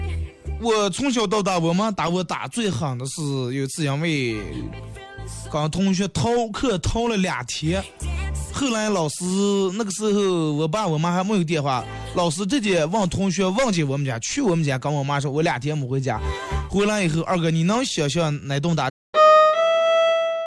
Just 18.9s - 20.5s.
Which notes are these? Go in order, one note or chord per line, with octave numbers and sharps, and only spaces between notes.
D#5
E5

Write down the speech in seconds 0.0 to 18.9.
我从小到大，我妈打我打最狠的是有一次因为跟同学逃课逃了两天，后来老师那个时候我爸我妈还没有电话，老师直接问同学忘记我们家，去我们家跟我妈说，我两天没回家，回来以后，二哥你能想象哪栋大？